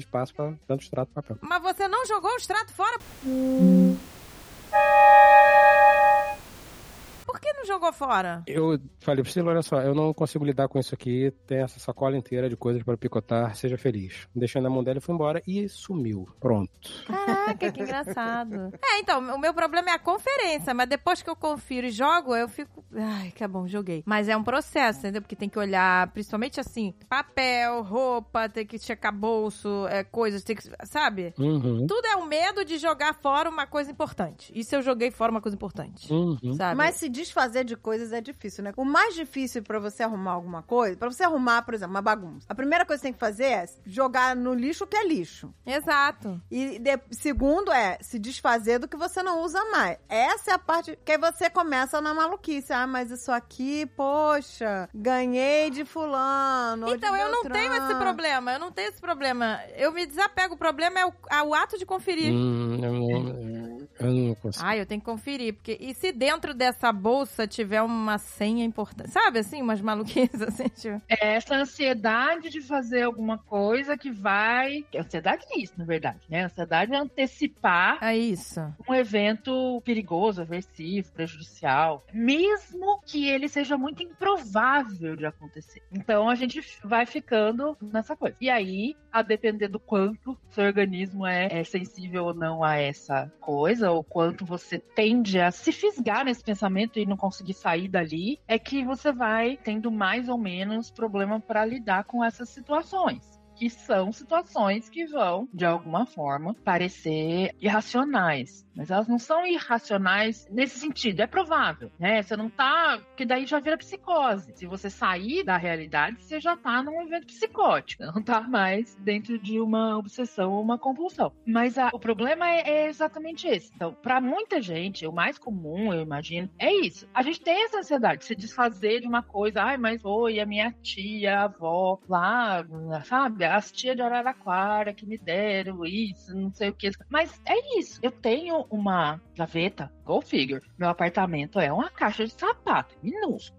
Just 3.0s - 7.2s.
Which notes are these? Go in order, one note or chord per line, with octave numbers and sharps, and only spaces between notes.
C4
F#3
D5 D#5 G#5